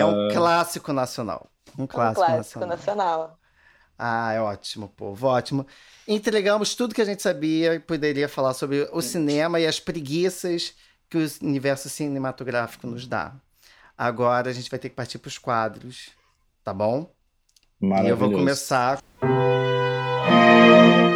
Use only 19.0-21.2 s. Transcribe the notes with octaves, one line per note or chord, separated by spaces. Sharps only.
C3 B4
F3 A#3 D#5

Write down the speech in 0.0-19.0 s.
um clássico nacional. Um Um clássico, clássico nacional. nacional. Ah, é ótimo, povo, ótimo. Entregamos tudo que a gente sabia e poderia falar sobre o cinema e as preguiças que o universo cinematográfico nos dá. Agora a gente vai ter que partir para os quadros, tá bom? E eu maravilhoso. vou começar